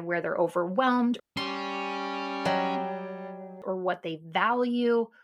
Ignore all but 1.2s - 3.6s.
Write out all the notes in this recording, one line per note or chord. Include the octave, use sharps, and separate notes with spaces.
G3 C#4 C6
F#3 D5 D#5 G5